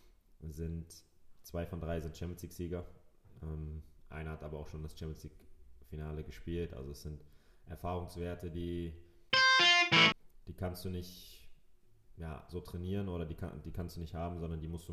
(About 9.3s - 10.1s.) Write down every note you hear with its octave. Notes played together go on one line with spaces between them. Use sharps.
C5
F4
E3 A3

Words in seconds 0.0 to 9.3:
sind zwei von drei sind Champions League-Sieger. Ähm, einer hat aber auch schon das Champions League-Finale gespielt. Also es sind Erfahrungswerte, die,